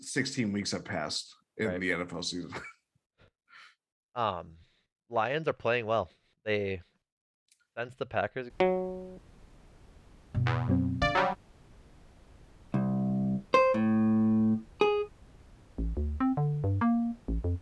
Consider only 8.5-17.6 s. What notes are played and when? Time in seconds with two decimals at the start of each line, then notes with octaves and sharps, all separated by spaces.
8.60 F#3
10.35 G2 B2
10.46 E2
10.68 F#2 F#3 C4
11.02 D3 D5 F5
11.15 F#3 G3
12.74 C2
13.54 C5
13.74 A2
14.81 G#4
15.78 A1
15.97 D2
16.20 C4
16.37 D3
16.64 G2
16.81 A#3
17.28 A1
17.44 F2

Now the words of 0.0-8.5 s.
16 weeks have passed in right. the NFL season. um, Lions are playing well. They since the Packers